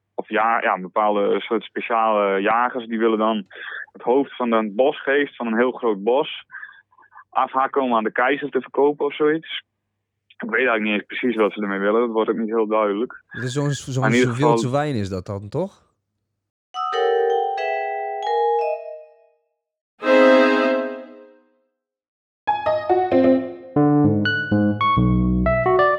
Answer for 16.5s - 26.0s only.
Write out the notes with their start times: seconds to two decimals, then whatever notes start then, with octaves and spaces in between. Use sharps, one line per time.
16.74 F#5 D#6 E6
16.92 G4 A4 A#4 C#5 F#5 G5
17.30 G5
17.57 G#4 B4 E5 F#5 G5
18.23 A#4 G#5
18.59 D#5 E5
20.04 B3 C4 D#4 G#4 C5 E5
22.47 G#5
22.66 D#5
22.89 F#4
23.12 C4
23.24 C4
23.76 D3
24.04 G#2
24.25 F#6
24.52 G#2
24.81 C#6
24.97 B1
25.46 E5
25.66 F#4
25.79 D5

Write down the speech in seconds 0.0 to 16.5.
Of ja, ja, bepaalde soort speciale jagers... die willen dan het hoofd van een bosgeest... van een heel groot bos... afhakken om aan de keizer te verkopen of zoiets. Ik weet eigenlijk niet eens precies wat ze ermee willen. Dat wordt ook niet heel duidelijk. Zo'n geval- wildse wijn is dat dan, toch?